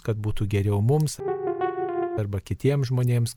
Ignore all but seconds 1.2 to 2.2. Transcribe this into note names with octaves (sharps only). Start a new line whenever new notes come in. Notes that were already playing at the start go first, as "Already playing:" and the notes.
Already playing: C#3 E3 G4 G#4
F#4
F4
F#4
F4
F4